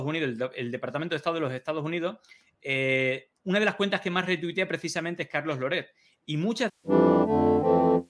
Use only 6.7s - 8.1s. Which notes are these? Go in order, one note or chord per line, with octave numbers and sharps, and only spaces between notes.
F2 E3 G3 D4
F2 D3 A3
F2 E3 A3 C4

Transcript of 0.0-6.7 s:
Unidos, el, Departamento de Estado de los Estados Unidos. Eh, una de las cuentas que más retuitea precisamente es Carlos Loret. Y muchas